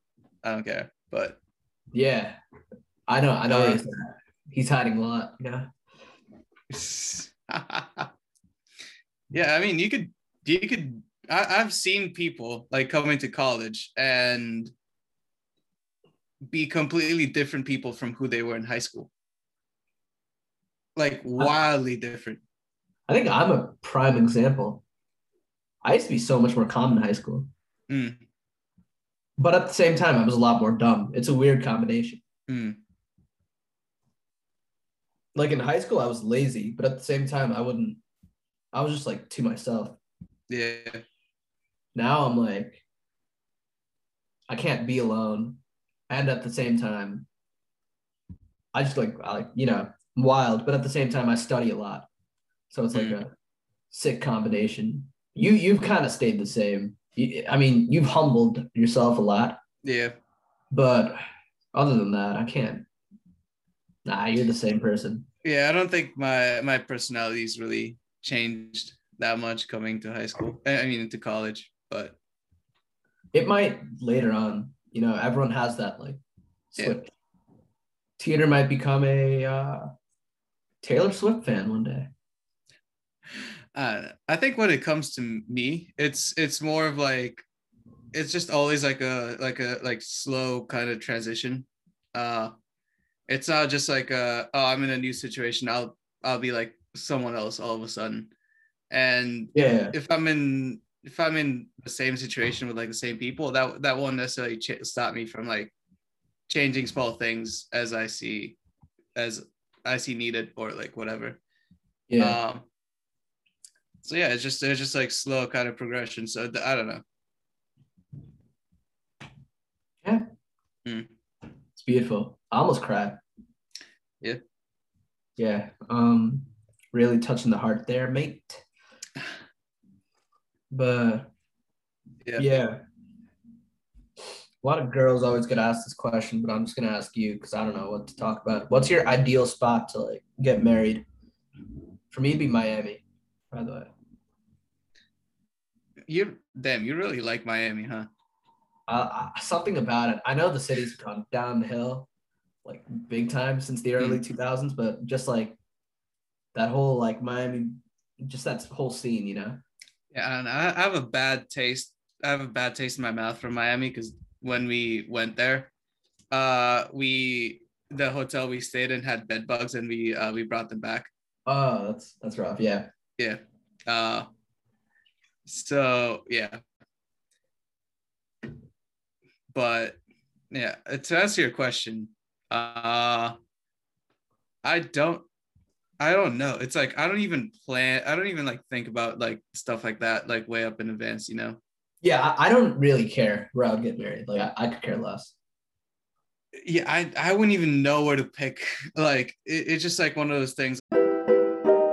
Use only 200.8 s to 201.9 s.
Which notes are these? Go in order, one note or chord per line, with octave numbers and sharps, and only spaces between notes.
E4 G4 B4
E4 G4 B4
D#4 G4 A#4 D#5